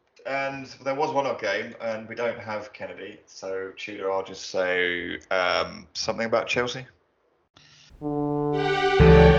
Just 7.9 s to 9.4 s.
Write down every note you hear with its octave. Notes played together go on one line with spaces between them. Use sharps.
D3
G4 F#5
C#2 E3 F3 A4 C#5 D5 G5